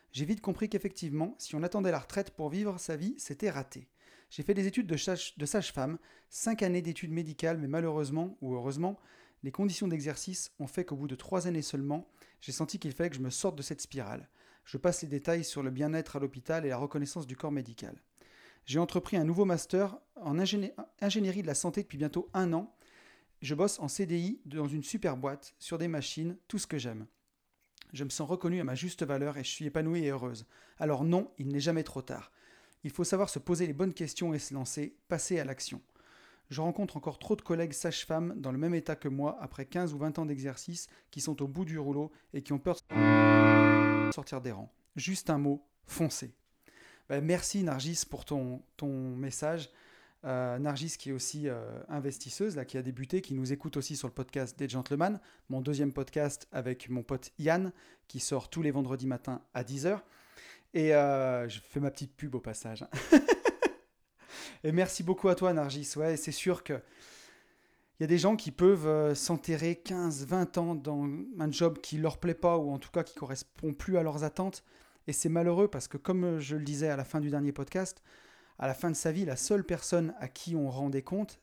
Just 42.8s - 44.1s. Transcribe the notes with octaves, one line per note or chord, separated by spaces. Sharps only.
A2 D4